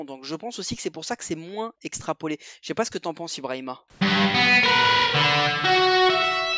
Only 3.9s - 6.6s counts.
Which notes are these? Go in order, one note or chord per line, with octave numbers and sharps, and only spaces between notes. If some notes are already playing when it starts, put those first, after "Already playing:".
G2
B3
A#4 B4
D3
F#4
E5